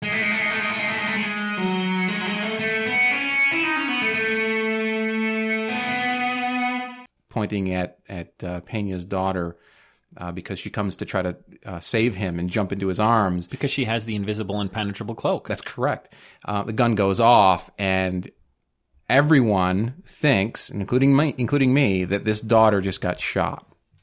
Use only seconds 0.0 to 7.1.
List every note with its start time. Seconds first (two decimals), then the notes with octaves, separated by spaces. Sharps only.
0.03 G#3
0.12 A3
0.22 G#3
0.31 A3
0.41 G#3
0.50 A3
0.59 G#3
0.69 A3
0.79 G#3
0.88 A3
0.97 G#3
1.07 A3
1.16 G#3
1.57 F#3
2.08 G#3
2.21 F#3
2.26 G#3
2.42 A3
2.59 A3
2.86 B3
3.11 C#4
3.51 E4
3.63 D#4
3.76 C#4
3.88 B3
4.02 A3
4.14 A3
5.69 B3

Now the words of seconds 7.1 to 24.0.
pointing at at uh, Pena's daughter. Uh, because she comes to try to uh, save him and jump into his arms. Because she has the invisible impenetrable cloak. That's correct. Uh, the gun goes off, and everyone thinks, including me, including me, that this daughter just got shot.